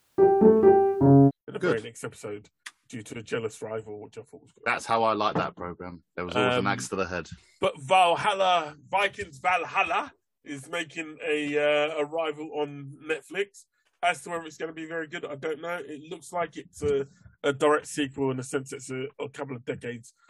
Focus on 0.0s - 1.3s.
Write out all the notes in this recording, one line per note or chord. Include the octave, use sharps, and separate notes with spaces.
G4
A3
G4
C#3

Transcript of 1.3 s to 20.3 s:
in the Good. very next episode due to a jealous rival, which I thought was good. That's how I like that program. There was always Um, an axe to the head. But Valhalla, Vikings Valhalla, is making a uh, a rival on Netflix. As to whether it's going to be very good, I don't know. It looks like it's a, a direct sequel in the sense it's a, a couple of decades